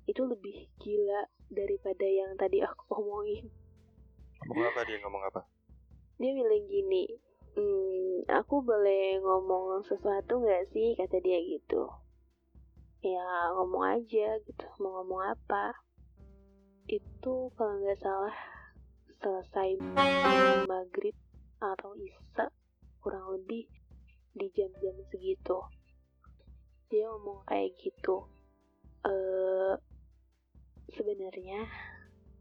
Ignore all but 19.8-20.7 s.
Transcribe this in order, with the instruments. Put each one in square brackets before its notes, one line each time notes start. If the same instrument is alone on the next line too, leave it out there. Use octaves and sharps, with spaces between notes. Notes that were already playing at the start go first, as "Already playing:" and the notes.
Already playing: [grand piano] F#2
[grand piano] F#2 [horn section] C#4
[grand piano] G3 [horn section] C4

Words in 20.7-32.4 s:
maghrib atau isya kurang lebih di jam-jam segitu. Dia ngomong kayak gitu eh sebenarnya